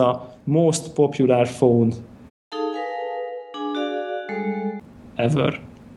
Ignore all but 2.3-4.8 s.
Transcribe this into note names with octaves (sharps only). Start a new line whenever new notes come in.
D#4 G#4 A4 F5 A5
A#4 B4 F5 G#5
D4 G#4 G#5
F#4 G#4 D5 F5
G3 G#3 A4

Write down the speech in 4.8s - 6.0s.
ever.